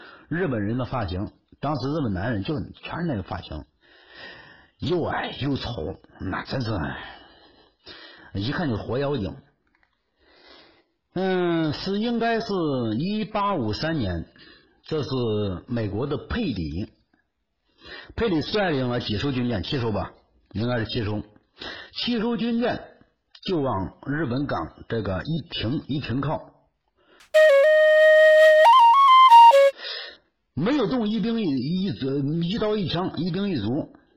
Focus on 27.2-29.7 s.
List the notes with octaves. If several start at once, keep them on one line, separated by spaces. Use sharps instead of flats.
D#5
C#5
D#5
A#5
C6
A#5
C#6
C6
A#5
C#5